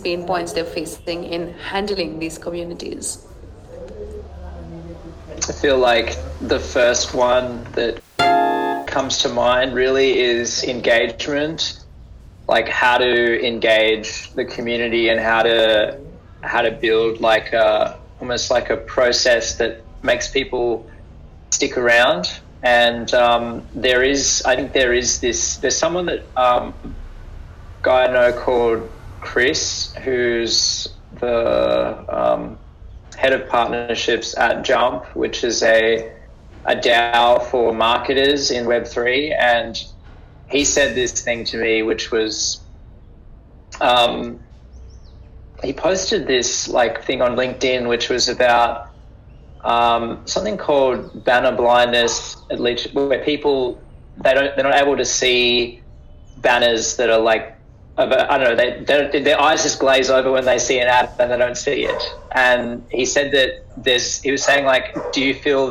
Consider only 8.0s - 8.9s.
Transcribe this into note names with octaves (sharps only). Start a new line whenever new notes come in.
D#2 C#4 F4 G#4 F5 A5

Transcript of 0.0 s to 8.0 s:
pain points they're facing in handling these communities? I feel like the first one that